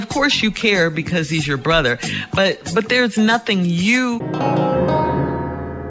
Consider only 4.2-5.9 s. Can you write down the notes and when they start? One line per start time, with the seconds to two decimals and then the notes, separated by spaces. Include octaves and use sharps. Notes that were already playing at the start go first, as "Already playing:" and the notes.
Already playing: C3 D#3 F#3
4.34 C4
4.41 C3 D#3 F#3 C#4
4.56 C4
4.72 E1 D2 C#3 F3
4.88 D#4
5.05 E1 D2 C#3 F3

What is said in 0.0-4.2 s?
of course you care because he's your brother. But, but there's nothing you